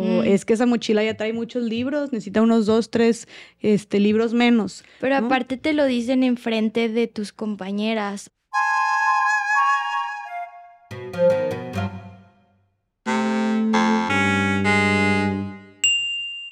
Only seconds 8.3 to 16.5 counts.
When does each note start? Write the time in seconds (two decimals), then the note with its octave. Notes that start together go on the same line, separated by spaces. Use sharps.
8.53 G#5 A5 C6
9.55 A#5 C#6
10.26 F5
10.91 B2
11.13 F3
11.30 D#3 B3
11.51 B2 B3
11.73 G2 F#3 F4
13.07 C3 A3
13.74 F2
14.10 G2 C#4
14.65 G#3
15.84 F7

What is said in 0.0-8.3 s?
Mm. es que esa mochila ya trae muchos libros, necesita unos dos, tres este, libros menos. Pero ¿no? aparte te lo dicen enfrente de tus compañeras